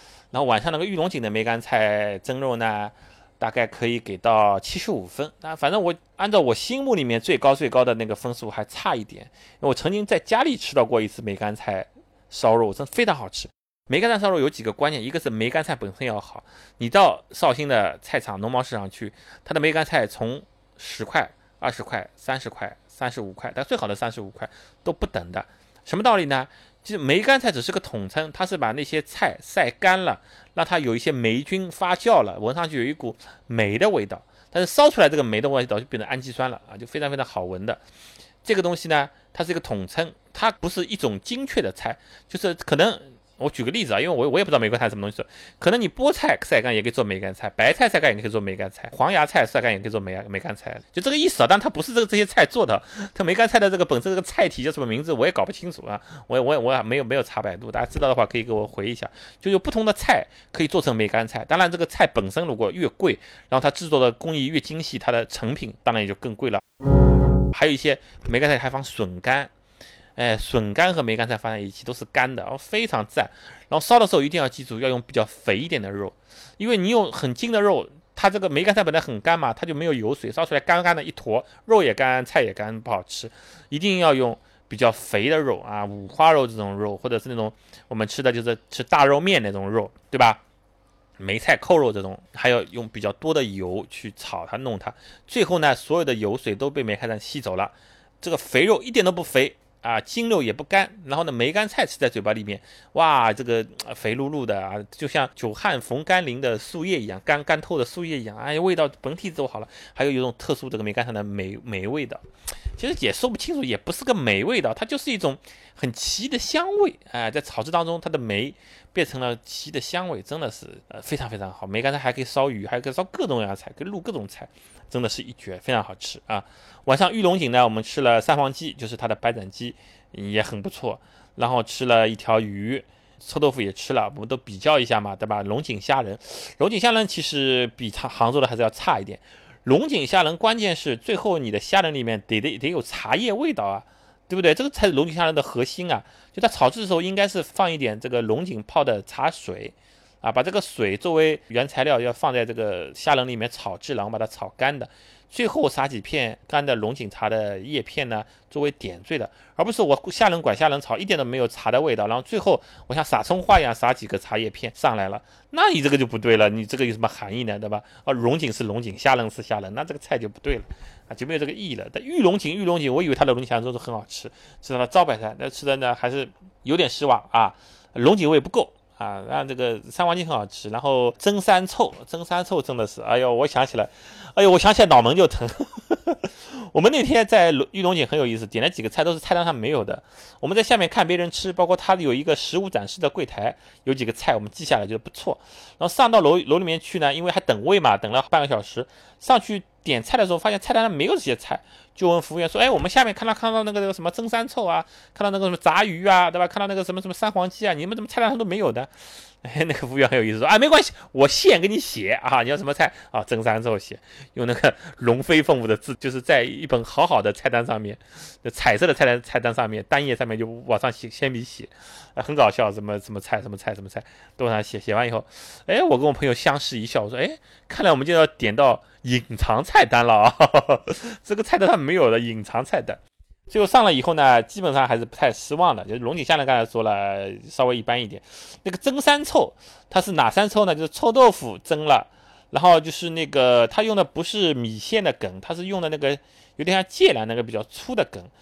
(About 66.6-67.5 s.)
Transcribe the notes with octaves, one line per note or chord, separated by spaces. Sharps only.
B1 C#3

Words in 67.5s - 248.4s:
还有一些梅干菜还放笋干。哎，笋干和梅干菜放在一起都是干的，哦，非常赞。然后烧的时候一定要记住要用比较肥一点的肉，因为你用很筋的肉，它这个梅干菜本来很干嘛，它就没有油水，烧出来干干的一坨，肉也干，菜也干，不好吃。一定要用比较肥的肉啊，五花肉这种肉，或者是那种我们吃的就是吃大肉面那种肉，对吧？梅菜扣肉这种，还要用比较多的油去炒它弄它，最后呢，所有的油水都被梅干菜吸走了，这个肥肉一点都不肥。啊，精肉也不干，然后呢，梅干菜吃在嘴巴里面，哇，这个肥噜噜的啊，就像久旱逢甘霖的树叶一样，干干透的树叶一样，哎，味道本体都好了，还有一种特殊这个梅干菜的梅梅味道，其实也说不清楚，也不是个霉味道，它就是一种很奇的香味，哎，在炒制当中，它的梅变成了奇的香味，真的是呃非常非常好。梅干菜还可以烧鱼，还可以烧各种样的菜，可以入各种菜，真的是一绝，非常好吃啊。晚上玉龙井呢，我们吃了三黄鸡，就是它的白斩鸡，也很不错。然后吃了一条鱼，臭豆腐也吃了，我们都比较一下嘛，对吧？龙井虾仁，龙井虾仁其实比它杭州的还是要差一点。龙井虾仁关键是最后你的虾仁里面得得得有茶叶味道啊，对不对？这个才是龙井虾仁的核心啊。就在炒制的时候应该是放一点这个龙井泡的茶水。啊，把这个水作为原材料，要放在这个虾仁里面炒制，然后把它炒干的，最后撒几片干的龙井茶的叶片呢，作为点缀的，而不是我虾仁管虾仁炒，一点都没有茶的味道，然后最后我像撒葱花一样撒几个茶叶片上来了，那你这个就不对了，你这个有什么含义呢？对吧？啊，龙井是龙井，虾仁是虾仁，那这个菜就不对了，啊，就没有这个意义了。但玉龙井，玉龙井，我以为它的龙井茶都是很好吃，吃到了招牌菜，那吃的呢还是有点失望啊，龙井味不够。啊，让这个三黄鸡很好吃，然后蒸三臭，蒸三臭真的是，哎呦，我想起来，哎呦，我想起来脑门就疼。我们那天在玉龙井很有意思，点了几个菜都是菜单上没有的。我们在下面看别人吃，包括他有一个食物展示的柜台，有几个菜我们记下来，觉得不错。然后上到楼楼里面去呢，因为还等位嘛，等了半个小时，上去点菜的时候发现菜单上没有这些菜，就问服务员说：“哎，我们下面看到看到那个那个什么蒸三臭啊，看到那个什么炸鱼啊，对吧？看到那个什么什么三黄鸡啊，你们怎么菜单上都没有的？”哎， 那个服务员很有意思，说啊，没关系，我现给你写啊，你要什么菜啊？蒸三臭写，用那个龙飞凤舞的字，就是在一本好好的菜单上面，彩色的菜单菜单上面，单页上面就往上写铅笔写，啊，很搞笑，什么什么菜什么菜什么菜都往上写，写完以后，哎，我跟我朋友相视一笑，我说，哎，看来我们就要点到隐藏菜单了啊，这个菜单上没有了隐藏菜单。最后上了以后呢，基本上还是不太失望的。就是龙井虾仁刚才说了，稍微一般一点。那个蒸三臭，它是哪三臭呢？就是臭豆腐蒸了，然后就是那个它用的不是米线的梗，它是用的那个有点像芥蓝那个比较粗的梗。